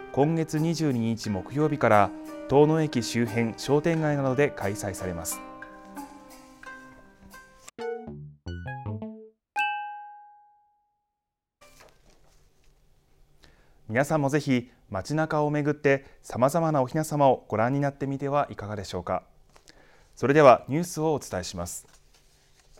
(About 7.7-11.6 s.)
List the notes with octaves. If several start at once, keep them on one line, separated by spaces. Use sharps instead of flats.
A#3 A4 F#5
D2
F2 F#6
C3 G#5
G#2 A3
A3
G#5 G6 E7 F#7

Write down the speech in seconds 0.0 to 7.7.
今月22日木曜日から 遠野駅周辺商店街などで開催されます。